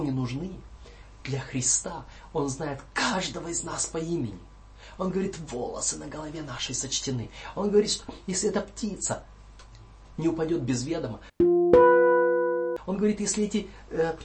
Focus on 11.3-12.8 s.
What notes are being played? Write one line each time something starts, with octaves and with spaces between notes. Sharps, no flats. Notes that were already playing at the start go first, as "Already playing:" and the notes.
F4
B4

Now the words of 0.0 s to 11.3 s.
не нужны, для Христа Он знает каждого из нас по имени. Он говорит, волосы на голове нашей сочтены. Он говорит, что если эта птица не упадет без ведома,